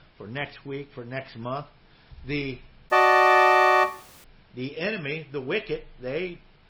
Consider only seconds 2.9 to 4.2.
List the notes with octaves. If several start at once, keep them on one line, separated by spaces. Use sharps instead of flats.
F#4 D5 D#5 A5